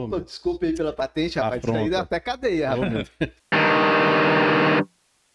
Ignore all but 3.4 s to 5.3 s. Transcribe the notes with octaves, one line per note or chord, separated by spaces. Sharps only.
G2 D#3